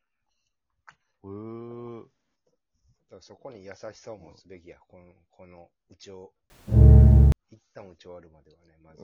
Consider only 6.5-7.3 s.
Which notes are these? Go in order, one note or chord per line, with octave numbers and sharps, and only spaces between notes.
C#2 A2